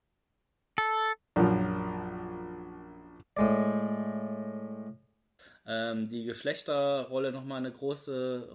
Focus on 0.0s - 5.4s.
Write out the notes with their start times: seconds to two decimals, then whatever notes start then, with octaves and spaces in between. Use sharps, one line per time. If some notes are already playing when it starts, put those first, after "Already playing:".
0.78 A4
1.36 A#1 F#2 F3
3.37 A2 G#3 D5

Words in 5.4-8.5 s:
ähm, die Geschlechterrolle nochmal eine große